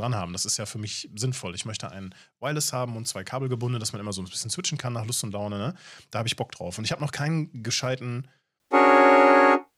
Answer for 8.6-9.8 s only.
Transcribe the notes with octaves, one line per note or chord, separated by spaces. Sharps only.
C#4 D4 F#4 G#4 A#4 C#5